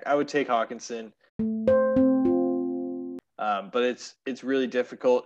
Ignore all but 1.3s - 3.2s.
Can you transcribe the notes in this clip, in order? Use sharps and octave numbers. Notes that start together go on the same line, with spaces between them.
A3
C5
C4
F4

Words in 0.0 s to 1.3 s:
I would take Hockenson,